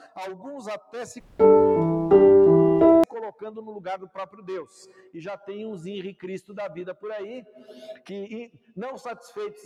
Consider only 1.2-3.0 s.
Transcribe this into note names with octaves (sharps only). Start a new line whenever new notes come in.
G2 A4
E3
G2 G4
E3
E4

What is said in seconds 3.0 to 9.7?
colocando no lugar do próprio Deus. E já tem uns Henri Cristo da vida por aí, que não satisfeitos